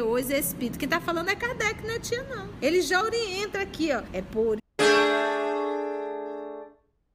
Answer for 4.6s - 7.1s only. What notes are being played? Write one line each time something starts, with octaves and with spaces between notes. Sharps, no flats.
A3 D4 G#4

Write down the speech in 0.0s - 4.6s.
os espíritos. Quem está falando é Kardec, não é tia, não. Ele já orienta aqui, ó. É por